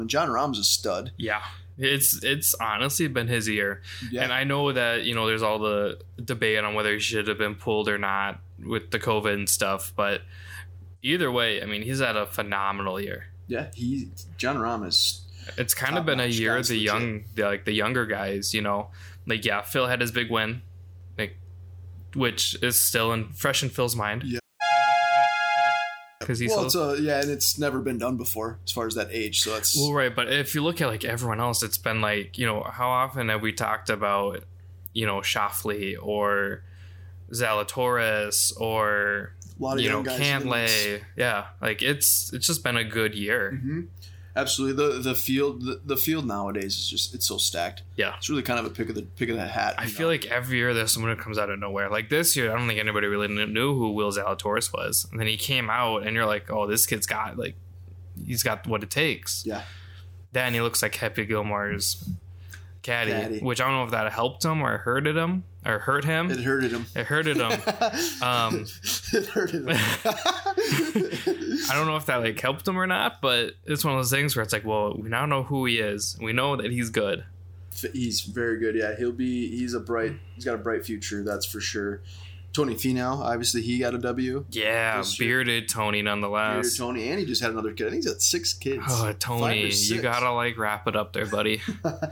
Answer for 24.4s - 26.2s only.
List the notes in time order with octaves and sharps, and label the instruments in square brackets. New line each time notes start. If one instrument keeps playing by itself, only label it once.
[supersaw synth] F5 G#5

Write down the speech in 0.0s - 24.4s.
And Jon Rahm's a stud. Yeah. It's it's honestly been his year. Yeah. And I know that, you know, there's all the debate on whether he should have been pulled or not with the COVID and stuff, but either way, I mean, he's had a phenomenal year. yeah, he Jon Rahm is It's kind of been a year of the legit. young, the, like the younger guys, you know. Like yeah, Phil had his big win, like which is still in fresh in Phil's mind yeah.